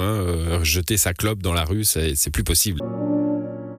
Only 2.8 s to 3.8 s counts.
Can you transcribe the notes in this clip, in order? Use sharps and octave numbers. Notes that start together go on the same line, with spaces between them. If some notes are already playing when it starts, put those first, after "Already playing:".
Already playing: A#2 F#3 C#4
D4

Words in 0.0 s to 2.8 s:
Hein, jeter sa clope dans la rue, c'est plus possible.